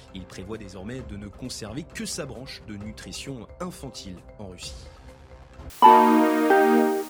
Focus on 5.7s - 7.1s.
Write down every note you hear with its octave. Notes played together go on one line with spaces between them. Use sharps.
A#3 D#4 F#4 A5 B5
G4